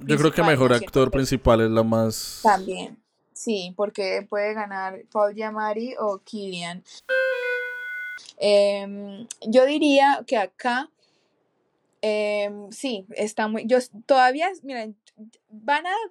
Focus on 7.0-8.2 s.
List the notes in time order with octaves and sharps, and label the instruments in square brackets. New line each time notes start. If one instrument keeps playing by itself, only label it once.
[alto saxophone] C5 [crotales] F#6
[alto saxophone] B4
[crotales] C7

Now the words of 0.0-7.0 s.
Yo creo que mejor actor principal es la más... También. Sí, porque puede ganar Paul Giamatti o Killian.